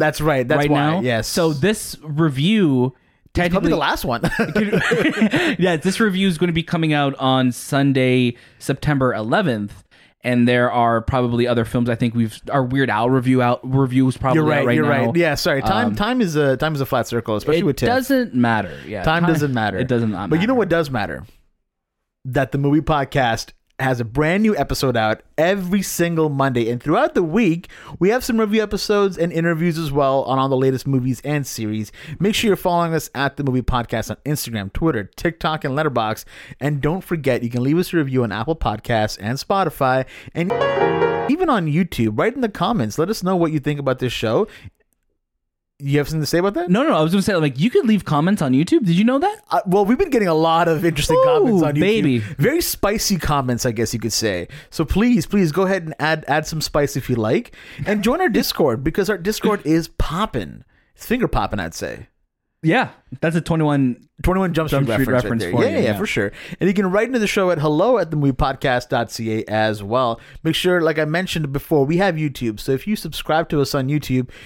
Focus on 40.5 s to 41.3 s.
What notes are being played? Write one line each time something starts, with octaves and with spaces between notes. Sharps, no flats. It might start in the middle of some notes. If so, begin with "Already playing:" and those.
Already playing: E1 E2 C#3 A#4 B4
C#5
G4
E3 A#4
A#4